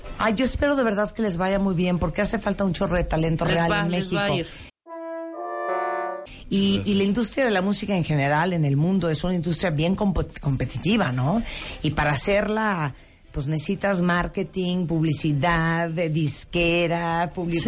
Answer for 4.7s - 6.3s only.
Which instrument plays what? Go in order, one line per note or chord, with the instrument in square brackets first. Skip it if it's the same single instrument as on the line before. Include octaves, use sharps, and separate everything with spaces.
[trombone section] E4
[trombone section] D2 F4 [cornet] D5
[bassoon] F#3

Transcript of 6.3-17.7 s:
Y, y la industria de la música en general en el mundo es una industria bien compo- competitiva, ¿no? Y para hacerla, pues necesitas marketing, publicidad, de disquera, public Sí.